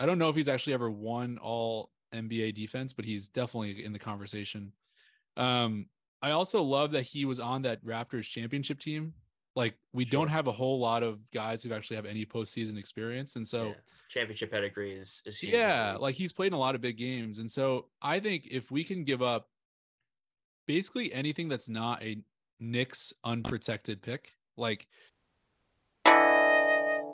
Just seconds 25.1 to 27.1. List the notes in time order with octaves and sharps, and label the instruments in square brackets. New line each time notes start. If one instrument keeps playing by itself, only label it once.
[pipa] D3 E3 [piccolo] D#5